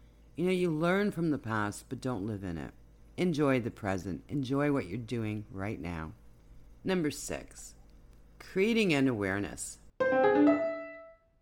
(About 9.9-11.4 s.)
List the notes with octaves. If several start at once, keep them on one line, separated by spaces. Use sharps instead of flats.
C5
C4
G#4
D4
E5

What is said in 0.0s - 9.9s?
You know, you learn from the past, but don't live in it. Enjoy the present. Enjoy what you're doing right now. Number six, creating an awareness.